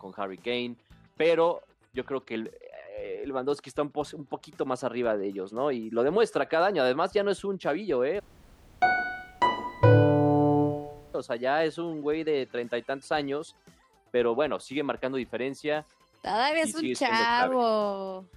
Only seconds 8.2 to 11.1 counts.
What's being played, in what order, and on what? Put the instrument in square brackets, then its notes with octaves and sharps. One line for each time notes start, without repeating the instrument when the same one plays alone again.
[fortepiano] F#5
B5
[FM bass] A2 [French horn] D3 [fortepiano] B4